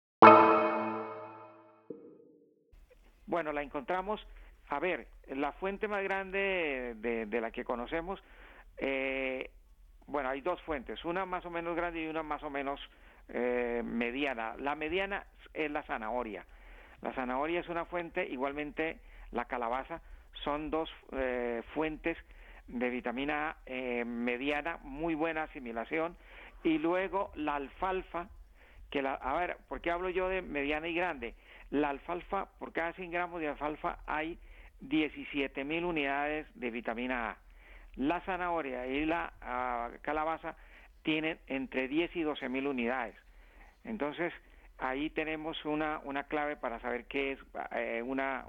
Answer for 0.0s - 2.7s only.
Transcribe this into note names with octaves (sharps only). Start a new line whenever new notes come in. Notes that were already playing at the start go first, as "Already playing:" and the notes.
A2 A4 D#5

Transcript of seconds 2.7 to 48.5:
Bueno, la encontramos, a ver, la fuente más grande de, la que conocemos, eh, bueno, hay dos fuentes, una más o menos grande y una más o menos eh, mediana. La mediana es la zanahoria. La zanahoria es una fuente, igualmente la calabaza, son dos eh, fuentes de vitamina A eh, mediana, muy buena asimilación, y luego la alfalfa, que la, a ver, ¿por qué hablo yo de mediana y grande? La alfalfa, por cada 100 gramos de alfalfa hay 17 mil unidades de vitamina A. La zanahoria y la ah, calabaza tienen entre 10 y 12 mil unidades. Entonces, ahí tenemos una, una clave para saber qué es eh, una,